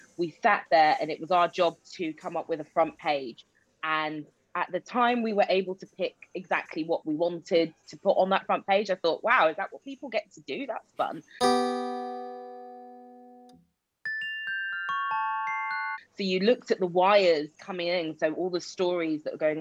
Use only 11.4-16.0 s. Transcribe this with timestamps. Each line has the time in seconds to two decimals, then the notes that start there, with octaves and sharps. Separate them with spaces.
11.41 B3 G4
14.05 A6
14.22 F7
14.47 G6
14.73 F6
14.89 C#6
15.11 A5
15.47 C7
15.71 F#6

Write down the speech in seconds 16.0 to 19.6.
so you looked at the wires coming in so all the stories that are going